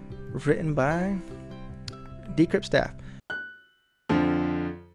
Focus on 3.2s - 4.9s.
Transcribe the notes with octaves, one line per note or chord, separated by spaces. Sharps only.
F#6
F2 D3 F3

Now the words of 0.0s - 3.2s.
Written by Decrypt staff.